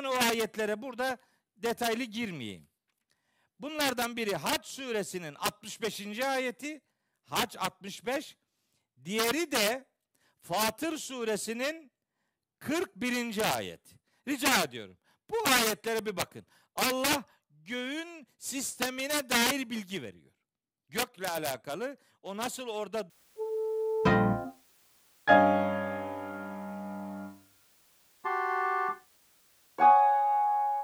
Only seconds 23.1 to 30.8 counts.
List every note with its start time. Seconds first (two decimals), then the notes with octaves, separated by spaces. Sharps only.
23.37 A4
24.05 A#1 G3 C4 F4 D#5
25.28 G2 C#4 D#5 F5 G#5 G#6
28.25 F#4 G4 A5 C6
29.78 C#5 F#5 G#5 D#6